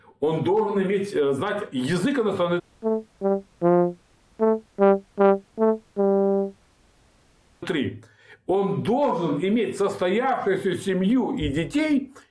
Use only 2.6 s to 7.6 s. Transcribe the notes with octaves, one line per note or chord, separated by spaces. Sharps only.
A3
G3
F3
A3
G3
G3
A3
G3